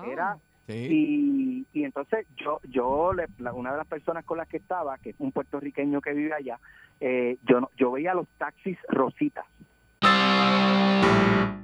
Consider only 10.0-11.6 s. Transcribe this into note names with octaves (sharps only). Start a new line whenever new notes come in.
G3 C5 D#6 E6 A6
A#1 A2 G3